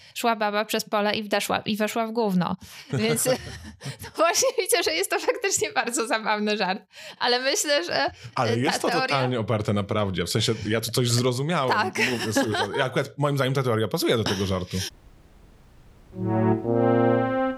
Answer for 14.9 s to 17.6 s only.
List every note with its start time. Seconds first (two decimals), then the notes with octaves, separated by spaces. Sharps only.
16.14 A2 F#3
16.65 A#2 C4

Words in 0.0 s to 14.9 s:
szła baba przez pole i, wdeszła, i weszła w gówno. Więc no właśnie widzę, że jest to faktycznie bardzo zabawny żart. Ale myślę, że Ale jest to teoria... totalnie oparte na prawdzie. W sensie, ja tu coś zrozumiałem. Tak. Mówię, ja akurat, moim zdaniem ta teoria pasuje do tego żartu.